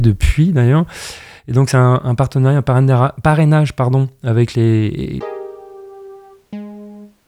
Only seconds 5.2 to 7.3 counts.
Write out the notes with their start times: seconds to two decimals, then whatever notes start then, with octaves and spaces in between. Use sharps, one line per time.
5.21 G4 G#4 A#4 D#5
6.53 G#3